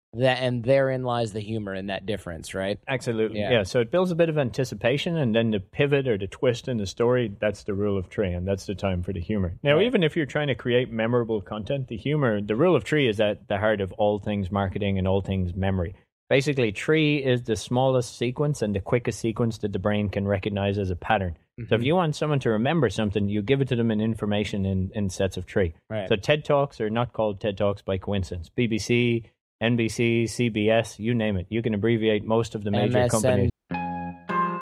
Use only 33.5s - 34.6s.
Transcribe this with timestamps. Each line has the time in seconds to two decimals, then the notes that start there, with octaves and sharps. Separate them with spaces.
33.71 F2 G#5
34.29 F3 G3 G#3 C5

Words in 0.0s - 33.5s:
That and therein lies the humor in that difference, right? Absolutely. Yeah. Yeah. So it builds a bit of anticipation and then the pivot or the twist in the story, that's the rule of three, and that's the time for the humor. Now, Right. even if you're trying to create memorable content, the humor, the rule of three is at the heart of all things marketing and all things memory. Basically, tree is the smallest sequence and the quickest sequence that the brain can recognize as a pattern. So if mm-hmm. you want someone to remember something, you give it to them in information in, in sets of tree. Right. So TED Talks are not called TED Talks by coincidence. BBC, NBC, CBS, you name it. You can abbreviate most of the major companies.